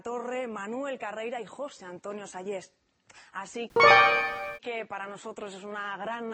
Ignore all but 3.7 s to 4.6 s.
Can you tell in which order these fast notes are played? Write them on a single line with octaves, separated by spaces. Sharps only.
A#4 C#6 D5 D#6 G5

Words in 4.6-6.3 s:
que para nosotros es una gran